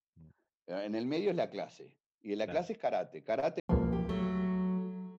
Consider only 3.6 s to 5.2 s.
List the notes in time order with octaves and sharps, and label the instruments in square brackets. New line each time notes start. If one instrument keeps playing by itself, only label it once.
[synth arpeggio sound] C#2 B2 F3 [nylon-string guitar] A#3
[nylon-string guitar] G4
F#3 A3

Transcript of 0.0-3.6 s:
Mm. En el medio es la clase. Y en la clase es karate. Karate